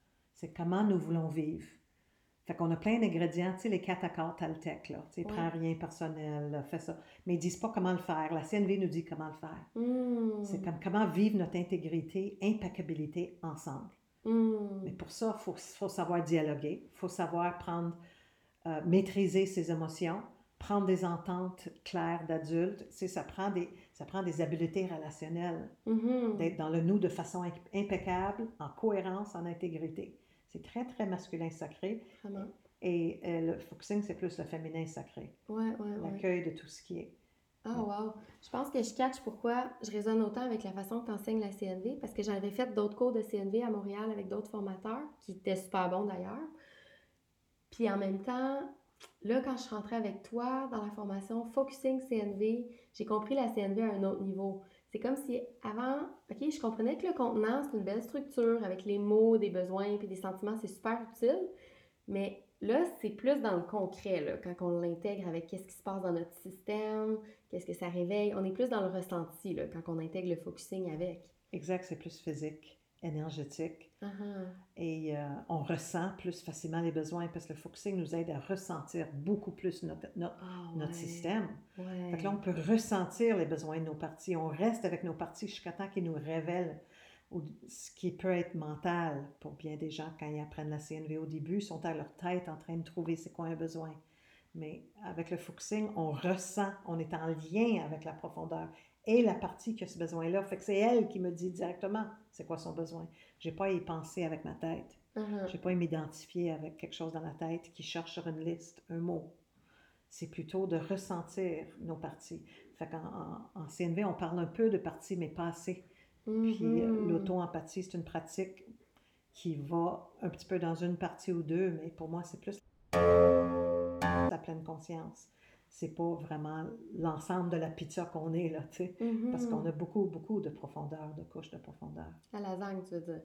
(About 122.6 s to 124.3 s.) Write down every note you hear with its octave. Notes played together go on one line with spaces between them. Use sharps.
F2
F2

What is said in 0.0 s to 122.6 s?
C'est comment nous voulons vivre. Fait qu'on a plein d'ingrédients, tu sais, les quatre accords Taltec, là. Tu sais, Ouais. prends rien personnel, fais ça. Mais ils disent pas comment le faire. La CNV nous dit comment le faire. Hmm. C'est comme comment vivre notre intégrité, impeccabilité ensemble. Hmm. Mais pour ça, il faut, faut savoir dialoguer, il faut savoir prendre, euh, maîtriser ses émotions, prendre des ententes claires d'adultes. Tu sais, ça, prend des, ça prend des habiletés relationnelles, Mhm. d'être dans le nous de façon imp- impeccable, en cohérence, en intégrité. C'est très, très masculin sacré. Vraiment. Et euh, le focusing, c'est plus le féminin sacré, Ouais, ouais, ouais. l'accueil de tout ce qui est. Ah, wow. Je pense que je catch pourquoi je résonne autant avec la façon que tu enseignes la CNV, parce que j'avais fait d'autres cours de CNV à Montréal avec d'autres formateurs, qui étaient super bons d'ailleurs. Puis en même temps, là, quand je suis rentrée avec toi dans la formation Focusing CNV, j'ai compris la CNV à un autre niveau. C'est comme si avant, OK, je comprenais que le contenant, c'est une belle structure avec les mots, des besoins puis des sentiments, c'est super utile. Mais là, c'est plus dans le concret, là, quand on l'intègre avec qu'est-ce qui se passe dans notre système, qu'est-ce que ça réveille. On est plus dans le ressenti, là, quand on intègre le focusing avec. Exact, c'est plus physique, énergétique. Ah. Et euh, on ressent plus facilement les besoins parce que le focusing nous aide à ressentir beaucoup plus notre, notre, Ah, notre ouais. système. Ouais. Fait que là, on peut ressentir les besoins de nos parties. On reste avec nos parties jusqu'à temps qu'ils nous révèlent ou ce qui peut être mental pour bien des gens quand ils apprennent la CNV au début, sont à leur tête en train de trouver c'est quoi un besoin. Mais avec le focusing, on ressent, on est en lien avec la profondeur et la partie qui a ce besoin-là. Fait que c'est elle qui me dit directement c'est quoi son besoin? J'ai pas à y penser avec ma tête. Ah. Je n'ai pas à m'identifier avec quelque chose dans la tête qui cherche sur une liste un mot. C'est plutôt de ressentir nos parties. Fait qu'en en, en CNV, on parle un peu de parties, mais pas assez. Puis euh, Mhm. l'auto-empathie, c'est une pratique qui va un petit peu dans une partie ou deux, mais pour moi, c'est plus